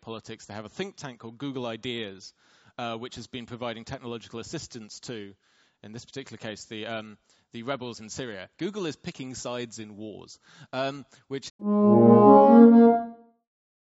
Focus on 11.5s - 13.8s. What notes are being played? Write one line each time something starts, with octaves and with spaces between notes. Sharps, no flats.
G#3
A#2
G#3
C#4
A#3
A#3